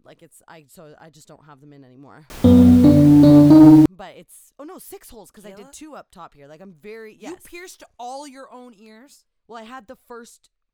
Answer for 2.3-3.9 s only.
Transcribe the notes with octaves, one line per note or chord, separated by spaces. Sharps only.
F#2 B3
D3 D4
D3 D4
D#4
D3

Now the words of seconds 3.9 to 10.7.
But it's oh no, six holes because I did two up top here. Like I'm very You pierced all your own ears well, I had the first